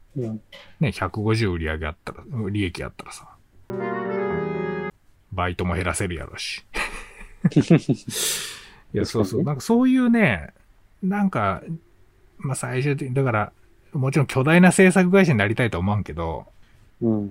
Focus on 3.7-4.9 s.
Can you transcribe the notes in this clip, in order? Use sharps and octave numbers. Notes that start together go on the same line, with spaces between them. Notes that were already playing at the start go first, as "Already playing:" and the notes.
Already playing: B2 G3
A#3 F4
F#4
G3 A4
G#4
E2
F#3